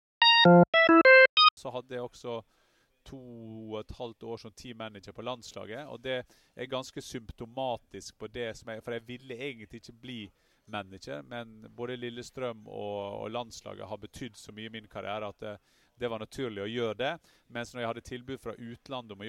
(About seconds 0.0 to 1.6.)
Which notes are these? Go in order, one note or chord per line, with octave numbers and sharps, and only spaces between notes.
A#5
F3
E5
E4
C5
D#6